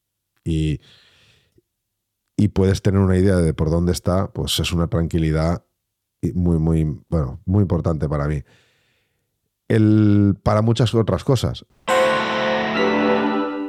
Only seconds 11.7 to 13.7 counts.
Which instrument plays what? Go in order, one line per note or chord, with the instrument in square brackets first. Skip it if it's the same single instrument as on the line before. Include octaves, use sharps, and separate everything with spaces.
[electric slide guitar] A3 E4 F#4 [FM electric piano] C5 F#5
[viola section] D4 G4 B4 [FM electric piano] E6 F6 B6